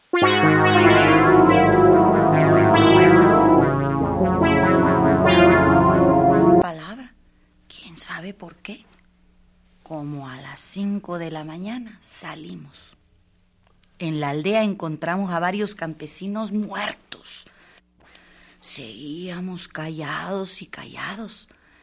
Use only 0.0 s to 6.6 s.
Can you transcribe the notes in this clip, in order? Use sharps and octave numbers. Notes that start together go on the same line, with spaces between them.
F4
G#2 F#4
D#3
G#2 F#4
F4
A1 E4
F4
G#2 F4
F#3
A1 E4
A1
D#3
G#2
D#3
G#2
A1 E4
D#3
G#2
A1
C#3
C#3
F2
F#3
F2 E4
F#3
F2
F2
C#3 F4
F#3
F2
F#3
F2
F#3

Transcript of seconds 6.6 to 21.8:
palabra. ¿Quién sabe por qué? Como a las cinco de la mañana salimos. En la aldea encontramos a varios campesinos muertos. Seguíamos callados y callados.